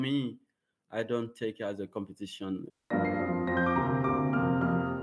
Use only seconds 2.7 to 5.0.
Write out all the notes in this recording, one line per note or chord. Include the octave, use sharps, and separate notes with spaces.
G2 F3 A#3 D4 A#6
C7
F2 F3 C4
F2 F3 C4 A#6
G6
D6
D2 C3 A#3 A#5
D2 C3 A#3 D6
F2 C3 A#3 F6
F2 C3 A#3 F6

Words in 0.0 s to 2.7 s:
me I don't take it as a competition,